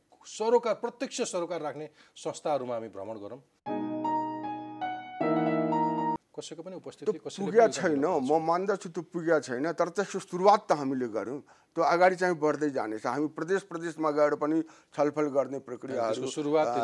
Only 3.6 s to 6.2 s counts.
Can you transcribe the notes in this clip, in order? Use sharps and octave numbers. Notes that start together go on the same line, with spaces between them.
B2 G#3 D#4 G#5
A#5
G#5
F#5
E3 A#3 D#4 E5
F#5
E5
A#5
A#5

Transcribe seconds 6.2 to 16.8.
कसैको पनि उपस्थिति पुगेका छैन। म मान्दछु त्यो पुगेका छैन। तर त्यसको सुरुवात त हामीले गऱ्यौँ त्यो अगाडि चाहिँ बढ्दै जानेछ। हामी प्रदेश प्रदेशमा गएर पनि छलफल गर्ने त्यसको सुरुवात